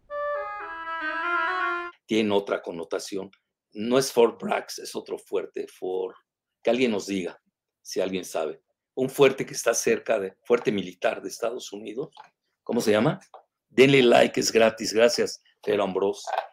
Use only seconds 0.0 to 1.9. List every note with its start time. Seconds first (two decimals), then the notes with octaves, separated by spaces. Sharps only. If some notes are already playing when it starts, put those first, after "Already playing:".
0.10 D5
0.36 G#4
0.61 E4
0.85 E4
1.01 D#4
1.10 E4
1.23 F4
1.36 E4
1.48 F#4
1.60 F4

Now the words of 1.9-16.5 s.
tiene otra connotación. No es Fort Bragg, es otro fuerte, Fort, que alguien nos diga, si alguien sabe. Un fuerte que está cerca de, fuerte militar de Estados Unidos, ¿cómo se llama? Denle like, es gratis, gracias, Pedro Ambrose.